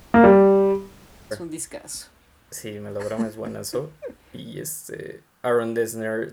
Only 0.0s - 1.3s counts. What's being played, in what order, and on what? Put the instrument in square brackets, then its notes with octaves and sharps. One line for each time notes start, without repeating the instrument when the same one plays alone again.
[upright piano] A#3
G3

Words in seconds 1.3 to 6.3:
Es un discazo. Sí, Melodrama es buenazo. y este Aaron Dessner